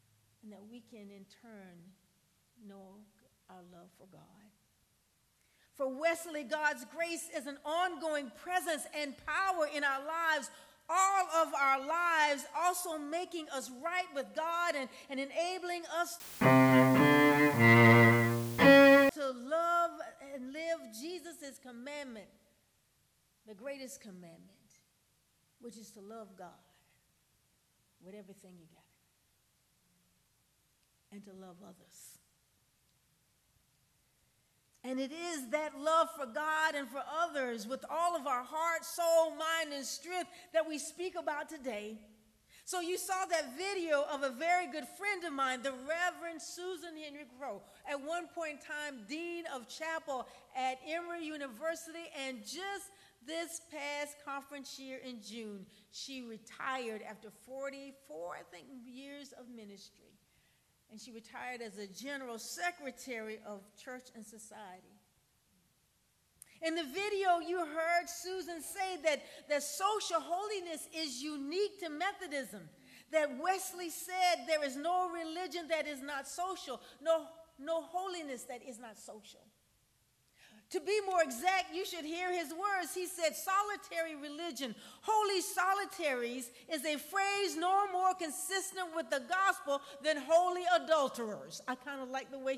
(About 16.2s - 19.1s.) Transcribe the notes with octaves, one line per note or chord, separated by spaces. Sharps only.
C3
D3
A#2
C#4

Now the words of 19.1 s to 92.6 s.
to love and live Jesus' commandment, the greatest commandment, which is to love God with everything you got and to love others. And it is that love for God and for others with all of our heart, soul, mind, and strength that we speak about today. So you saw that video of a very good friend of mine, the Reverend Susan Henry Crowe, at one point in time, Dean of Chapel at Emory University, and just this past conference year in June, she retired after 44, I think, years of ministry and she retired as a general secretary of church and society. In the video, you heard Susan say that, that social holiness is unique to Methodism. That Wesley said there is no religion that is not social, no, no holiness that is not social. To be more exact, you should hear his words. He said, solitary religion, holy solitaries, is a phrase no more consistent with the gospel than holy adulterers. I kind of like the way